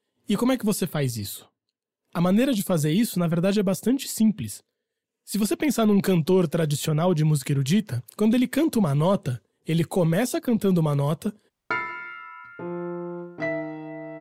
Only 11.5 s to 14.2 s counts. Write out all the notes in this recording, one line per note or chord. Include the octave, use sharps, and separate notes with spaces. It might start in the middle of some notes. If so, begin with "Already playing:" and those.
B5 E6 F6 A6 C7 C#7
F3
D#3 E5 B6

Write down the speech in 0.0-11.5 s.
E como é que você faz isso? A maneira de fazer isso, na verdade, é bastante simples. Se você pensar num cantor tradicional de música erudita, quando ele canta uma nota, ele começa cantando uma nota